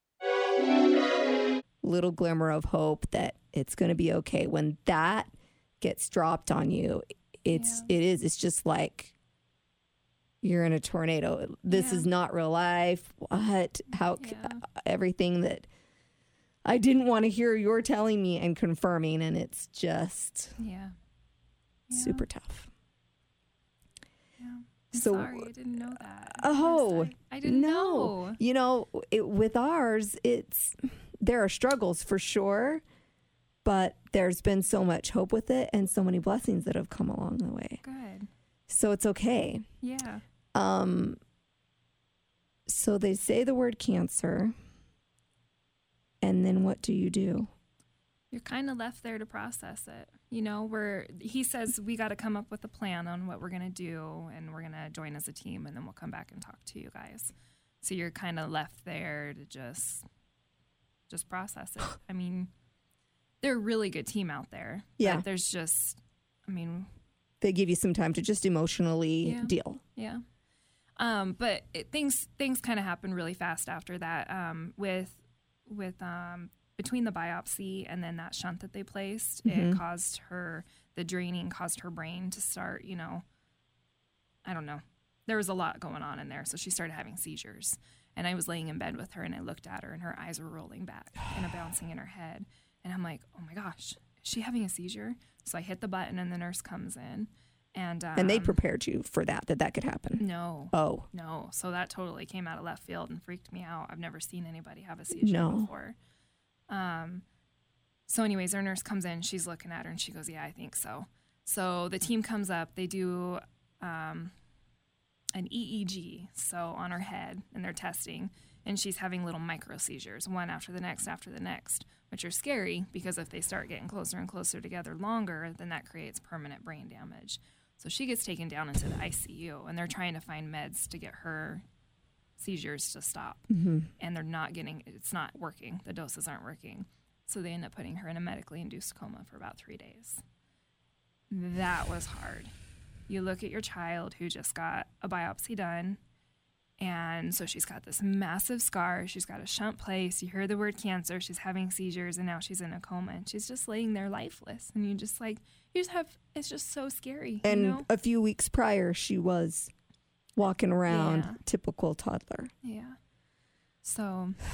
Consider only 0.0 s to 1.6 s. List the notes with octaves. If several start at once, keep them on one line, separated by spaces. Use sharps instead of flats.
G4 B4 C#5 F#5
C4 D4 F#4 E5
B4 C#5 D#5 F5 B5
C4 G#4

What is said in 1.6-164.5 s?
little glimmer of hope that it's going to be okay. When that gets dropped on you, it's Yeah. it is it's just like you're in a tornado. This Yeah. is not real life. What? How? Yeah. Everything that I didn't want to hear you're telling me and confirming, and it's just Yeah. Super tough. Yeah. I'm So- sorry, I didn't know that. Oh, I, I didn't know. You know, it, with ours, it's there are struggles for sure, but there's been so much hope with it and so many blessings that have come along the way. Good. So it's okay. Yeah. Um, so they say the word cancer, and then what do you do? You're kind of left there to process it. You know, where he says we got to come up with a plan on what we're going to do and we're going to join as a team and then we'll come back and talk to you guys. So you're kind of left there to just just process it. I mean, they're a really good team out there. but Yeah. there's just I mean, They give you some time to just emotionally Yeah. deal. Yeah. Um, but it, things things kind of happen really fast after that. Um, with with um, between the biopsy and then that shunt that they placed, it caused her the draining caused her brain to start. You know, I don't know. There was a lot going on in there, so she started having seizures. And I was laying in bed with her, and I looked at her, and her eyes were rolling back and a bouncing in her head. And I'm like, oh my gosh, is she having a seizure? So I hit the button, and the nurse comes in, and um, And they prepared you for that, that that could happen. no. Oh, No. So that totally came out of left field and freaked me out. I've never seen anybody have a seizure No. before. Um, so, anyways, our nurse comes in. She's looking at her and she goes, Yeah, I think so. So the team comes up. They do um, an EEG, so on her head, and they're testing. And she's having little micro seizures, one after the next, after the next, which are scary because if they start getting closer and closer together longer, then that creates permanent brain damage. So she gets taken down into the ICU, and they're trying to find meds to get her seizures to stop. Mm-hmm. And they're not getting, it's not working. The doses aren't working. So they end up putting her in a medically induced coma for about three days. That was hard. You look at your child who just got a biopsy done. And so she's got this massive scar. She's got a shunt place. You hear the word cancer. She's having seizures, and now she's in a coma. And she's just laying there lifeless. And you just like, you just have, it's just so scary. and you know? a few weeks prior, she was walking around, Yeah. typical toddler. Yeah. So